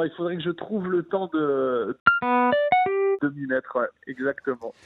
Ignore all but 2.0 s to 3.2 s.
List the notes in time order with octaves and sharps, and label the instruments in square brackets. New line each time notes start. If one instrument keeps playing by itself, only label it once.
[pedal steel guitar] F6
B3
D5
F#5
G4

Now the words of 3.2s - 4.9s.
de m'y mettre, ouais, exactement.